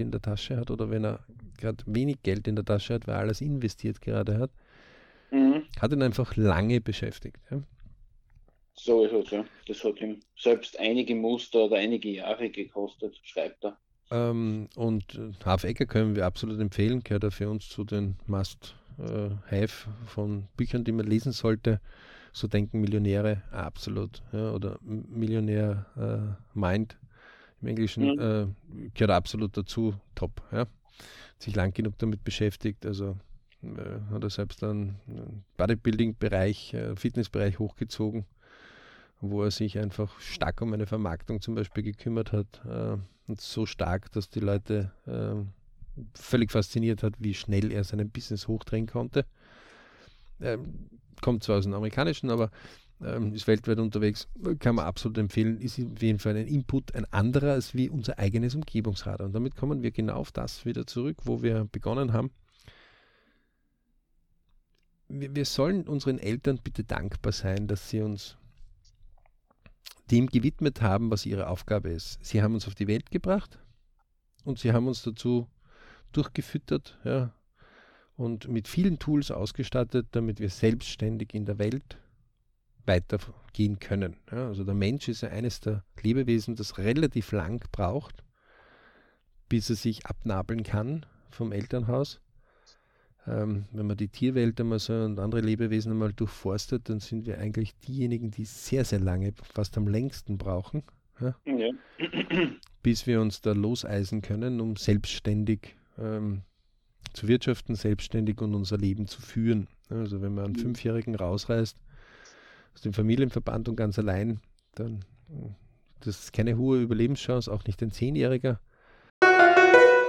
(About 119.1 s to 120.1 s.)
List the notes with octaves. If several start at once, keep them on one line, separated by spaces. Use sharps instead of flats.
F#4
F4
F#4
B4